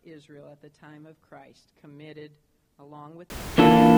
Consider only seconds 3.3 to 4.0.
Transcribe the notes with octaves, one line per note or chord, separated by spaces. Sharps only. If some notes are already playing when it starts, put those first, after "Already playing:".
E3 A#3 D4 F4 A4